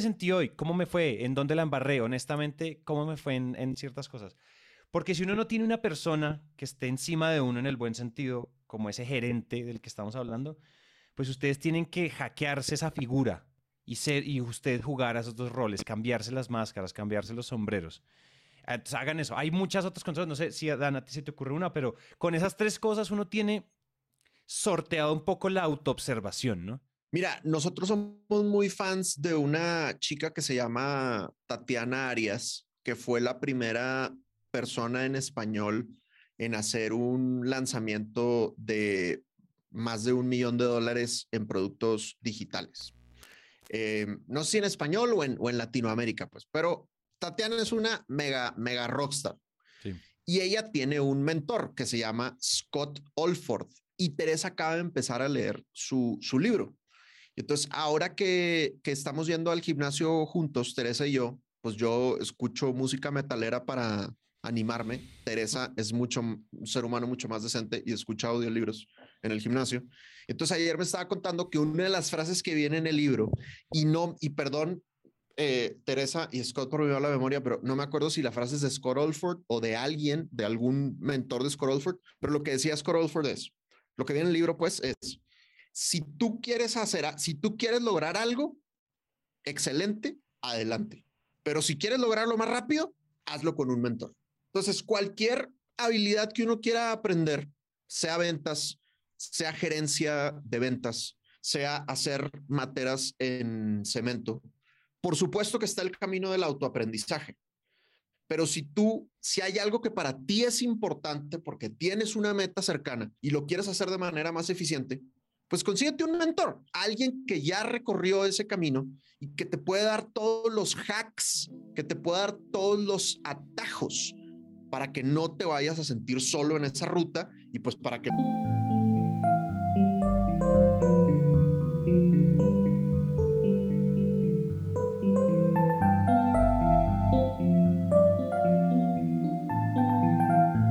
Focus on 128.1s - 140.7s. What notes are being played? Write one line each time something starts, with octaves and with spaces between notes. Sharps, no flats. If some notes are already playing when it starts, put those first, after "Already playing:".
Already playing: E3 A3 G5
C4
A2
A3
E3
E3 F5
G2
G3
G1 D5
E3
C5
G2
F3 B4
D3
E2
E2
F3
D3
G3 B4
D3
E2
E2 A4
G3
D3
G3
E3
G2
G2 B4
G3
C5
E3
E3 A5
A5
G2 G5
B3 F5
G1 E5
E3
G2
C4
F3
G2
G2 D5
C4
F5
F3
B3
E3
D4
A2 A5
B3 G5
A5
E3
G5
E3 F5
A2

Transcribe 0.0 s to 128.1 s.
sentí hoy, cómo me fue, en dónde la embarré, honestamente, cómo me fue en ciertas cosas. Porque si uno no tiene una persona que esté encima de uno en el buen sentido, como ese gerente del que estamos hablando, pues ustedes tienen que hackearse esa figura y, ser, y usted jugar a esos dos roles, cambiarse las máscaras, cambiarse los sombreros. Entonces hagan eso. Hay muchas otras cosas, no sé si Dana se te ocurre una, pero con esas tres cosas uno tiene sorteado un poco la autoobservación, ¿no? Mira, nosotros somos muy fans de una chica que se llama Tatiana Arias, que fue la primera persona en español en hacer un lanzamiento de más de un millón de dólares en productos digitales. Eh, no sé si en español o en, o en Latinoamérica, pues, pero Tatiana es una mega, mega rockstar. Y ella tiene un mentor que se llama Scott Olford y Teresa acaba de empezar a leer su, su libro. Entonces, ahora que, que estamos yendo al gimnasio juntos, Teresa y yo, pues yo escucho música metalera para, animarme. Teresa es mucho un ser humano mucho más decente y escucha audiolibros en el gimnasio. Entonces ayer me estaba contando que una de las frases que viene en el libro y no y perdón eh, Teresa y Scott por la memoria, pero no me acuerdo si la frase es de Scott Olford o de alguien, de algún mentor de Scott Olford, pero lo que decía Scott Olford es, lo que viene en el libro pues es, si tú quieres hacer, si tú quieres lograr algo, excelente, adelante. Pero si quieres lograrlo más rápido, hazlo con un mentor. Entonces, cualquier habilidad que uno quiera aprender, sea ventas, sea gerencia de ventas, sea hacer materas en cemento, por supuesto que está el camino del autoaprendizaje. Pero si tú, si hay algo que para ti es importante porque tienes una meta cercana y lo quieres hacer de manera más eficiente, pues consíguete un mentor, alguien que ya recorrió ese camino y que te puede dar todos los hacks, que te puede dar todos los atajos para que no te vayas a sentir solo en esa ruta y pues para que